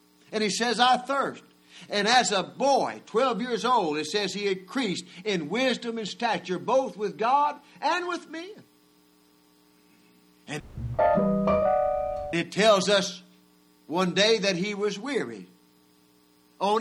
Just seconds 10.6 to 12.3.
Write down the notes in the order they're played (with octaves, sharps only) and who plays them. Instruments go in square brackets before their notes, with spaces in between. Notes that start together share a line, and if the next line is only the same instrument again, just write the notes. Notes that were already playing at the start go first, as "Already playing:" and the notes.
[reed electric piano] C2 A#2
[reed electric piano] D5 F5 A5 [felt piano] D#5
[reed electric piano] E3 G3 B4
[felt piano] D#5 D6
[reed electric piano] D5 F#5